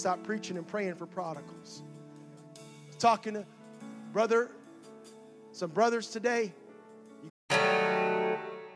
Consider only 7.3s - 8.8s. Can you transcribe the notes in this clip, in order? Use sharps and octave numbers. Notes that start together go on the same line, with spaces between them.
D#3 F#3 G3 A3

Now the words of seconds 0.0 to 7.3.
stop preaching and praying for prodigals. Talking to brother, some brothers today, you